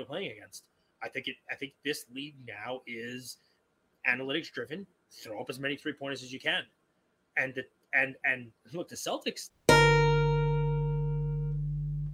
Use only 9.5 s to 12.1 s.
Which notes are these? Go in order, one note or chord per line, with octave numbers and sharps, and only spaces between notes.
G1 D3 A#4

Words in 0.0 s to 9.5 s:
playing against. I think it. I think this league now is analytics driven. Throw up as many three pointers as you can, and the, and and look, the Celtics.